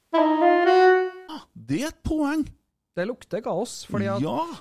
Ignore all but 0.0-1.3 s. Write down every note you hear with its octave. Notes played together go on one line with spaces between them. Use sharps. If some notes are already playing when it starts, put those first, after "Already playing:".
E4
D#4
F4
F#4